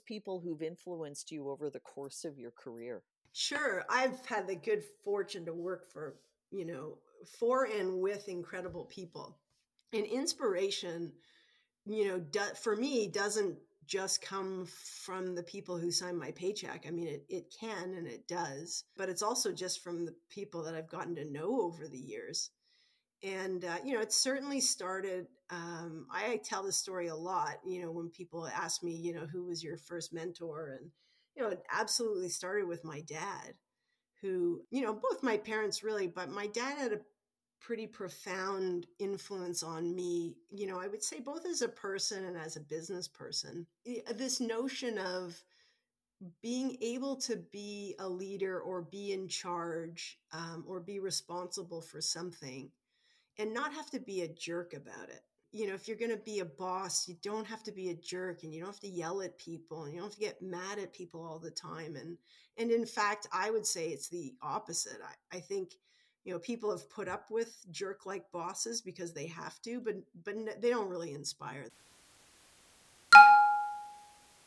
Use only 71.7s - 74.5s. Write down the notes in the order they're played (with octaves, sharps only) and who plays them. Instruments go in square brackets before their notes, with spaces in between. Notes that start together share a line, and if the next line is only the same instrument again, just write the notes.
[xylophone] G#5 F6